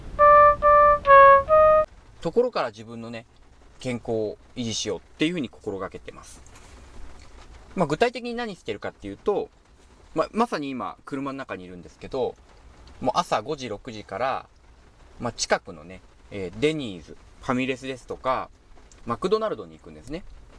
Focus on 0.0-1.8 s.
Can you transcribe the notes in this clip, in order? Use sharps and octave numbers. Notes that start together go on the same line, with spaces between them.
D5
D5
C#5
D#5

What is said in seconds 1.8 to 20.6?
ところから自分のね、健康を維持しようっていうふうに心がけてます。まあ具体的に何してるかっていうと、まあ、まさに今車の中にいるんですけど、もう朝5時、6時から、まあ、近くのね、えー、デニーズ、ファミレスですとか、マクドナルドに行くんですね。